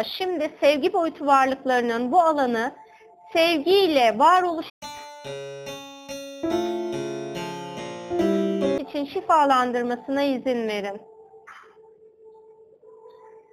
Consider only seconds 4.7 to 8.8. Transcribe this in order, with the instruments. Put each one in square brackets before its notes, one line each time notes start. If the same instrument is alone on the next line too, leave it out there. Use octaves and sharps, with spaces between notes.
[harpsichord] D4
C#3
C#4
C#4
[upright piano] E4
[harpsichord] A3 [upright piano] F4
[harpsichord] C#3
F3
A#2
[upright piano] F4
[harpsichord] G3 [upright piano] E4
[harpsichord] C3 [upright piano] C#4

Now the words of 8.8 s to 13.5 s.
için şifalandırmasına izin verin.